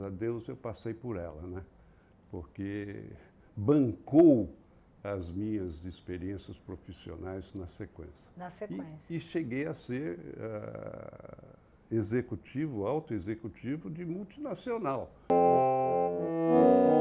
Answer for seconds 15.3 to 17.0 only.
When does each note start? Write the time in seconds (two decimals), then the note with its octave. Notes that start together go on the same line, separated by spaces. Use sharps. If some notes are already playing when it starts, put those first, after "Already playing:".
Already playing: F2 C4
15.43 C3
15.78 F2
16.13 E3
16.48 F#2 B3
16.83 D#3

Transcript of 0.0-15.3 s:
a Deus, eu passei por ela, né? Porque bancou as minhas experiências profissionais na sequência. Na E, sequência. e cheguei a ser ah, executivo, alto executivo de multinacional.